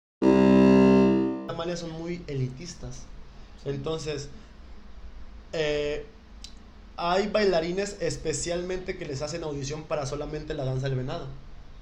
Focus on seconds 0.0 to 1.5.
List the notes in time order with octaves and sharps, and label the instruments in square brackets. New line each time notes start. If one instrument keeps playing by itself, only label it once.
[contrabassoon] C2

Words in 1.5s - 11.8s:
Amalia son muy elitistas. Entonces, eh, hay bailarines especialmente que les hacen audición para solamente la danza del venado.